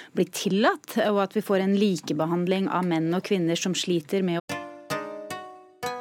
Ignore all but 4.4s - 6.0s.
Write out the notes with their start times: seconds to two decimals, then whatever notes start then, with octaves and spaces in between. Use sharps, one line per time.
4.49 D4 F4
4.90 G#3 D4 D#4
5.30 F#4
5.83 B3 G#5